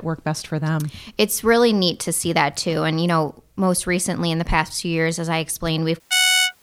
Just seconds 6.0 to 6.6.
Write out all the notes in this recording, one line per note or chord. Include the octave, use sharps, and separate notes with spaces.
F#5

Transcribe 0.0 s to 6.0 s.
work best for them. It's really neat to see that too. And, you know, most recently in the past few years, as I explained, we've